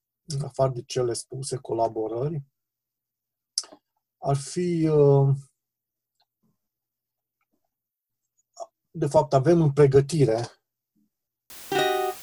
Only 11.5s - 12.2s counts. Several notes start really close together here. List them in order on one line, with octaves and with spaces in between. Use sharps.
G4 F#4 D#5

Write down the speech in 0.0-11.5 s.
în afară de cele spuse, colaborări, ar fi uh, de fapt avem în pregătire